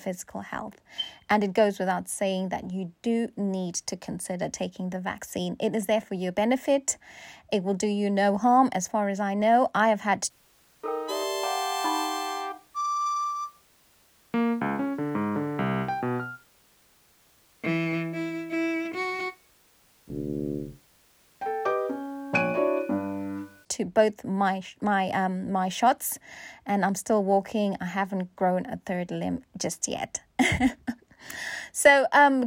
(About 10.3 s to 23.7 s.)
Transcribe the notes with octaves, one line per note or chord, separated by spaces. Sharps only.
D#4 A4 A#4 G5
G4 D5 E5 A5 C6
G4 F5 F#5 A#5
D#4 B5 C#6
D6
A#3
C#2
C#4
D3
G#2
D3
C2
G5
B2
F6
E3
E4
E4
F#4
F1 D2
A4 G5
G4 B4 D#5 D6 G6
C#4
A#1 C#5 G#5 F#6 D7 D#7
D4 E4 F#4 C#5 D5
G2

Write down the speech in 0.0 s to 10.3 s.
physical health. And it goes without saying that you do need to consider taking the vaccine. It is there for your benefit. It will do you no harm, as far as I know. I have had